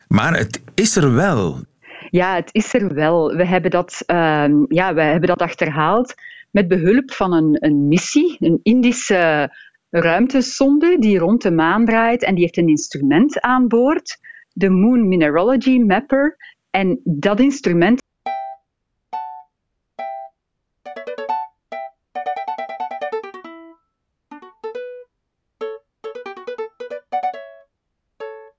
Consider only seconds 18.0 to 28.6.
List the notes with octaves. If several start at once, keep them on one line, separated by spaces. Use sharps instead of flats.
E5 G5
F#5 A5
E5 G5
D5 F#5
C#5 E5
B4 D5
A4 C#5
F#5 A5
E5 G5
D5 F#5
D5 F#5
E5 G5
F#5 A5
E5 G5
E5 G5
F#5 A5
E5 G5
D5 F#5
A4
G4
F#4
E4
D4
F#4
A4
B4
A4 C#5
A4 C#5
B4
G4
F#4
B4
A4
B4
B4 D5
D5 F#5
D5 F#5
C#5 E5
A4 C#5